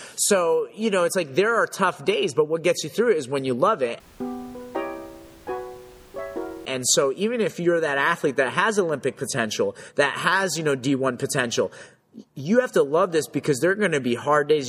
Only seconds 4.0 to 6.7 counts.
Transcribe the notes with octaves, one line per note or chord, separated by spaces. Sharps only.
B3 G4
B4
E4 G4 C#5 D#5 G5 A#5
F#4 B4 G#5
G4 C#5 E5
E4 F#4 A#4